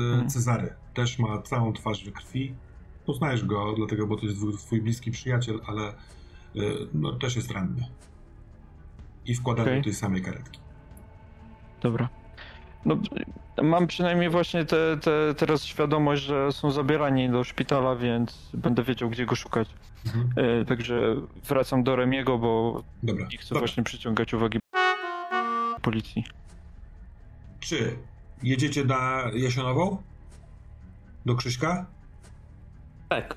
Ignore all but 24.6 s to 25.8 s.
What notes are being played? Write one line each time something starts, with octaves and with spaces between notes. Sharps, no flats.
F#4 G#4
F4
A#3 F#4